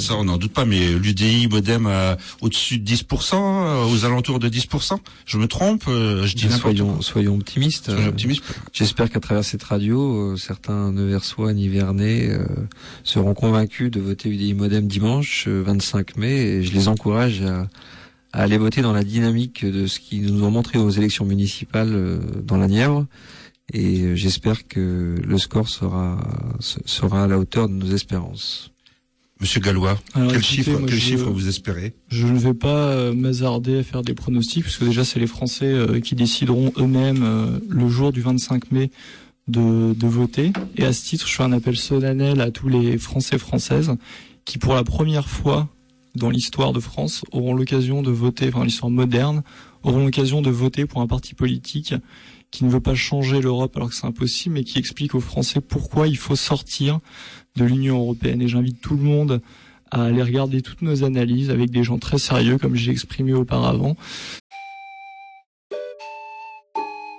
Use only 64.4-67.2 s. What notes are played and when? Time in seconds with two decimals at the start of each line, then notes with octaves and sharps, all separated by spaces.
64.52 G5
65.71 G#4 B4 D5
65.99 A5
66.75 D#4 G#4 G#5 A5